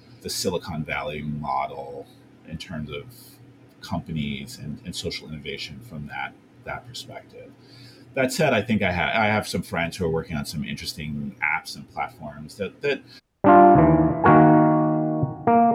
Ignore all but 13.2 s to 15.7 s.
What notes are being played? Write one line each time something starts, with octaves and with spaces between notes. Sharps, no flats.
G3 D4 F4
D#2 E3
D#3 A#3 F#4 A#4 G#5
A#3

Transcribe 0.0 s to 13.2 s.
the silicon valley model in terms of companies and, and social innovation from that that perspective that said, I think I have I have some friends who are working on some interesting apps and platforms that that